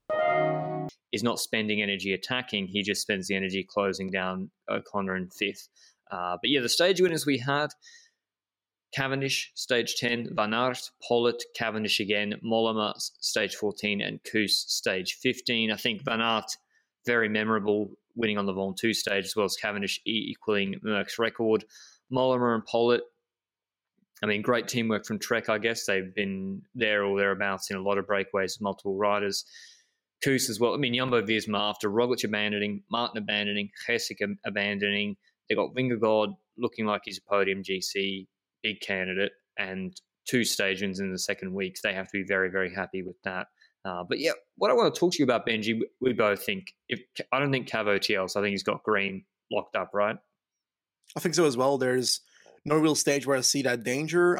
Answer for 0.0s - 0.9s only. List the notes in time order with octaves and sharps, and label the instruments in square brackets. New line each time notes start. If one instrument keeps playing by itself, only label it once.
[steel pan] D#5
F5
[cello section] D#3 F#3 C#4 F#4 [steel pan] D#5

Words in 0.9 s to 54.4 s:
is not spending energy attacking, he just spends the energy closing down O'Connor in fifth. Uh, but yeah, the stage winners we had. Cavendish, stage 10, Van Aert, Politt, Cavendish again, Mollema, stage 14, and Kuss, stage 15. I think Van Aert, very memorable winning on the Ventoux stage, as well as Cavendish equaling Merckx's record. Mollema and Politt, I mean, great teamwork from Trek, I guess. They've been there or thereabouts in a lot of breakaways, multiple riders. Kuss as well. I mean, Jumbo Visma after Roglic abandoning, Martin abandoning, Gesink abandoning. They got Vingegaard looking like he's a podium GC, big candidate, and two stage wins in the second week. They have to be very, very happy with that. Uh, but yeah, what I want to talk to you about, Benji, we both think if I don't think Cav OTL, so I think he's got green locked up, right? I think so as well. There's no real stage where I see that danger.